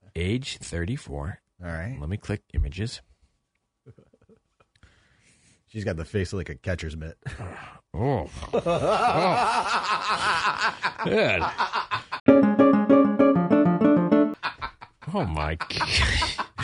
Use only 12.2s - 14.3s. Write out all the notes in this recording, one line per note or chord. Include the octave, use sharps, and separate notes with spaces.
C#4 G#4 D5
G#3
C#4 G#4 D5
G#3
C#4 G#4 D5
G#3
C#4 G#4 D5
F3
A3 D4
F3
A3 D4
F3
A3 D4